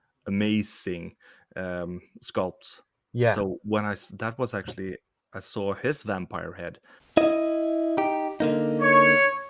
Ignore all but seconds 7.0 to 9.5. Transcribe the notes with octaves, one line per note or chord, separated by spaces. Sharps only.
E4 D#5
D#4 G4
D3 A#3 D#4
C#5